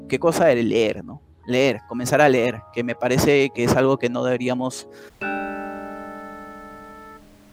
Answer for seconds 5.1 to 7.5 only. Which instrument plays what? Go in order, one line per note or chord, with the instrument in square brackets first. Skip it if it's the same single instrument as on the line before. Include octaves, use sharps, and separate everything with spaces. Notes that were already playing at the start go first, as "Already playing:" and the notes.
[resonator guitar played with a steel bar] G3 [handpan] G#3 D4 [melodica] A4 [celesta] G5 F#6 E7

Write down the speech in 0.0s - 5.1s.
¿Qué cosa era leer, ¿no? Leer, comenzar a leer, que me parece que es algo que no deberíamos